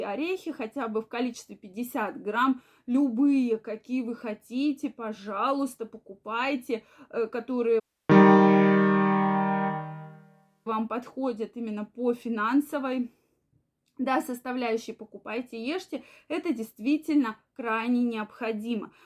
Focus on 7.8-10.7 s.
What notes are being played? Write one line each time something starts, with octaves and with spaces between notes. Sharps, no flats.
D#3 G3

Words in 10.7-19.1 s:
вам подходят именно по финансовой да, составляющие покупайте, ешьте, это действительно крайне необходимо.